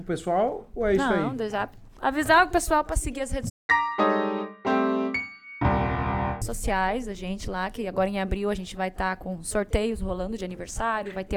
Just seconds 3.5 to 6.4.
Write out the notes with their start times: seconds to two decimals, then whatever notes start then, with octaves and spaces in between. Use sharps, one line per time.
3.69 A#5 D6 A#6 B6
3.98 G3 G#3 D#4 A4 C#5 D#5
4.65 G3 A3 C4 G4
5.14 C#7
5.61 D#1 C2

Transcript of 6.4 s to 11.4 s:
sociais da gente lá, que agora em abril a gente vai estar com sorteios rolando de aniversário, vai ter